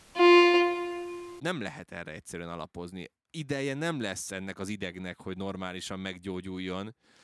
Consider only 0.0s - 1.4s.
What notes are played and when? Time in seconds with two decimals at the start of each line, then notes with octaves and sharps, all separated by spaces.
0.17 F4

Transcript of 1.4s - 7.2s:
nem lehet erre egyszerűen alapozni. Ideje nem lesz ennek az idegnek, hogy normálisan meggyógyuljon.